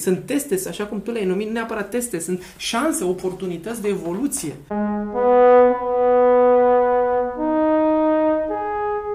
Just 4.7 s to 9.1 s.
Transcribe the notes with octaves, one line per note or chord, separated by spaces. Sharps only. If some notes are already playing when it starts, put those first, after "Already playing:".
Already playing: G#3
B3
B3
D#4
G#4